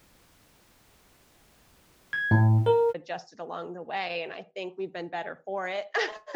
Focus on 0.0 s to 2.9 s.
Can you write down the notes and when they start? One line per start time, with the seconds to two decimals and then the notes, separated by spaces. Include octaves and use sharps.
2.13 G#6
2.31 A2
2.66 A#4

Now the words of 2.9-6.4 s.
adjusted along the way. And I think we've been better for it.